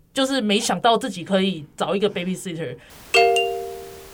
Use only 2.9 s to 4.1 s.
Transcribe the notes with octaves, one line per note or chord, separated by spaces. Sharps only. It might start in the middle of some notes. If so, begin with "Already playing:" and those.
G4 A#4 F5 E7
F7